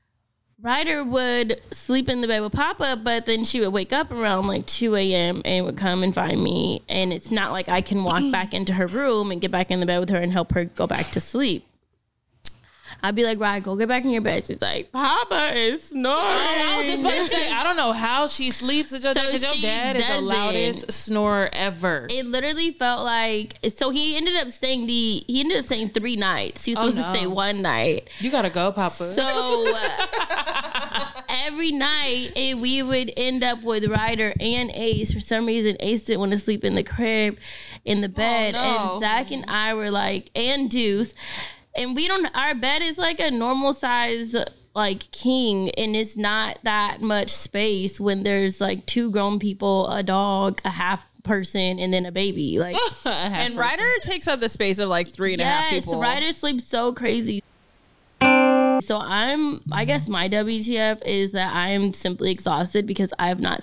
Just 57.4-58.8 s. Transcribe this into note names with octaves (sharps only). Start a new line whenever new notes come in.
C4 D4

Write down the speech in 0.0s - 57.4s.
Ryder would sleep in the bed with Papa, but then she would wake up around like 2 a.m. and would come and find me. And it's not like I can walk back into her room and get back in the bed with her and help her go back to sleep. I'd be like, Ryder, go get back in your bed. She's like, Papa is snoring. I was just about to say, I don't know how she sleeps with your So dad because your dad is the loudest snorer ever. it literally felt like so he ended up staying the he ended up staying three nights. He was Oh, supposed to stay one night. you gotta go, Papa. So uh, every night eh, we would end up with Ryder and Ace. For some reason, Ace didn't want to sleep in the crib, in the bed, no. and Zach and I were like, and Deuce, and we don't. Our bed is like a normal size. Like king, and it's not that much space when there's like two grown people, a dog, a half person and then a baby. Like And Ryder takes up the space of like three and a half yes, people. Ryder sleeps so crazy.